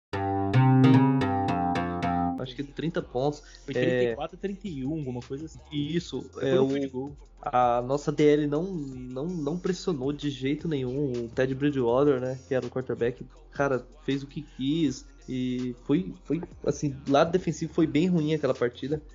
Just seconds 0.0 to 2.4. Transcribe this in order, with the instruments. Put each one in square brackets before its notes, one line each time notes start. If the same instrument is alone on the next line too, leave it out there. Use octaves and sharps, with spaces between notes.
[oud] G2
C3
D#3
C#3
G2
F2
F2
F2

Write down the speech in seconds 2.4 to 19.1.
Acho que 30 pontos. Foi 34 é... 31, alguma coisa assim. Isso. É, o, a nossa DL não, não, não pressionou de jeito nenhum. O Ted Bridgewater, né? Que era o quarterback, cara, fez o que quis. E foi, foi assim, lado defensivo foi bem ruim aquela partida.